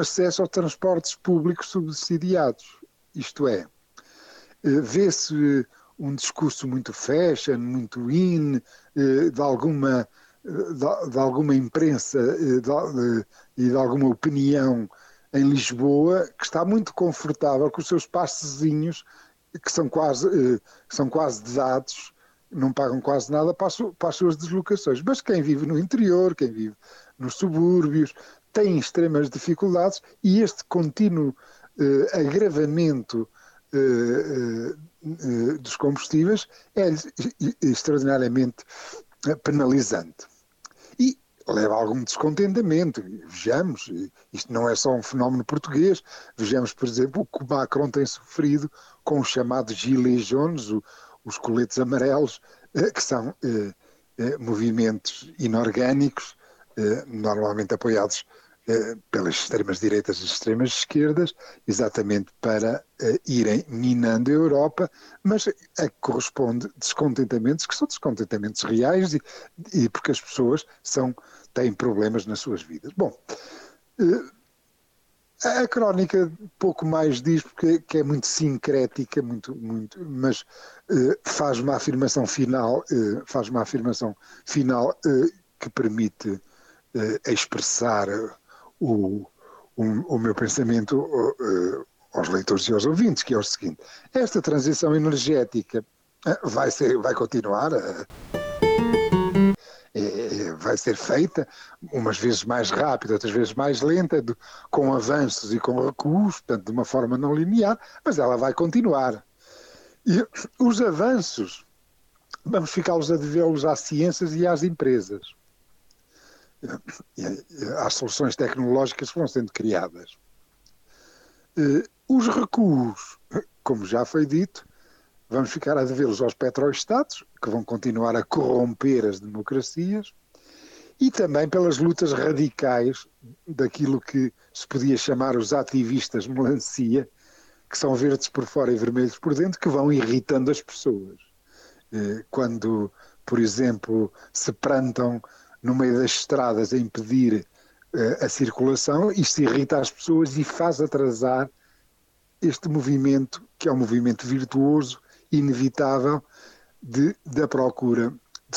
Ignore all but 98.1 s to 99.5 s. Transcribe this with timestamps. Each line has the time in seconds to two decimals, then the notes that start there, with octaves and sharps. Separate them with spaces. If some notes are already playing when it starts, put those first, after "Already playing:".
98.34 D5
98.62 A4
98.78 A#3
98.93 A4
99.12 F#3
99.35 G3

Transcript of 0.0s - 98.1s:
acesso aos transportes públicos subsidiados. Isto é, eh, vê-se um discurso muito fashion, muito in, eh, de alguma, de, alguma imprensa e de alguma opinião em Lisboa que está muito confortável com os seus passezinhos que são quase, são quase dados, não pagam quase nada para as suas deslocações. Mas quem vive no interior, quem vive nos subúrbios, tem extremas dificuldades e este contínuo agravamento uh, uh, dos combustíveis é extraordinariamente penalizante. Leva a algum descontentamento. Vejamos, isto não é só um fenómeno português, vejamos, por exemplo, o que Macron tem sofrido com os chamados gilets jaunes, o, os coletes amarelos, que são movimentos inorgânicos, normalmente apoiados eh, pelas extremas direitas e extremas esquerdas, exatamente para uh, irem minando a Europa, mas a que corresponde descontentamentos que são descontentamentos reais e, e porque as pessoas são, têm problemas nas suas vidas. Bom, uh, a crónica pouco mais diz porque que é muito sincrética, muito, muito, mas faz uma afirmação final, faz uma afirmação final que permite expressar o, o, o meu pensamento uh, aos leitores e aos ouvintes, que é o seguinte: esta transição energética uh, vai, ser, vai continuar,